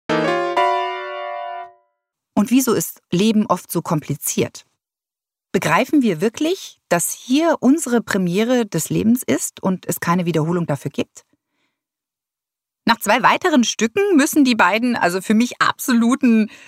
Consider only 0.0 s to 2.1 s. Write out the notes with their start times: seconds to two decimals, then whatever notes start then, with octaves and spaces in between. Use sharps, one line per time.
0.09 E3 A#3 D#4 A4
0.24 F4 G4 C#5
0.57 F#4 D5 F5 B5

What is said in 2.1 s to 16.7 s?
Und wieso ist Leben oft so kompliziert? Begreifen wir wirklich, dass hier unsere Premiere des Lebens ist und es keine Wiederholung dafür gibt? Nach zwei weiteren Stücken müssen die beiden, also für mich absoluten